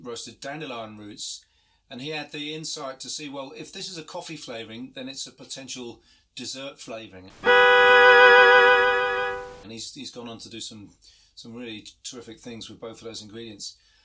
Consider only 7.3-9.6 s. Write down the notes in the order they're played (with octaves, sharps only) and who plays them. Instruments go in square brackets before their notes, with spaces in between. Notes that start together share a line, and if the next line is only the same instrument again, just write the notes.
[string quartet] G4 B4 D#6 G#6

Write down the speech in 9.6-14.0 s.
And he's, he's gone on to do some, some really terrific things with both of those ingredients.